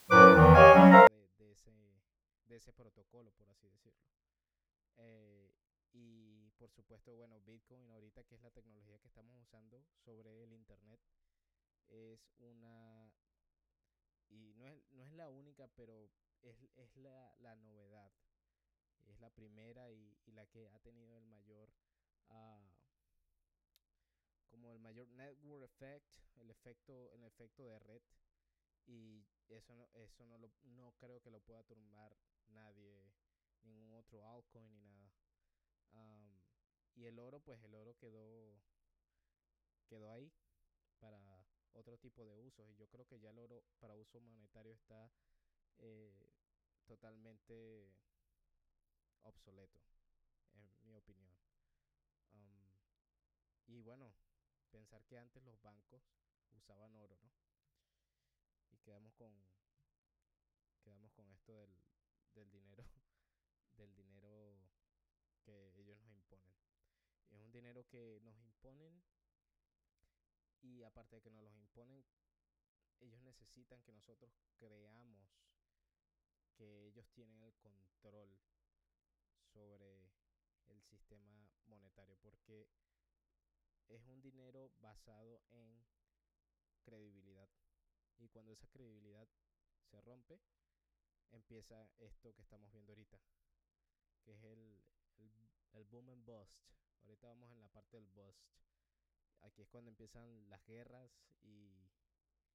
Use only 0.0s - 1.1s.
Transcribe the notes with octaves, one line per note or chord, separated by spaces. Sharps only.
F#2 A2 F#3 B4 C5 D6
E2 D#3 E3
G4 C#5 D#5 F5 G#5
F#3 G3 C#4
A#4 C5 E5 F5 A#5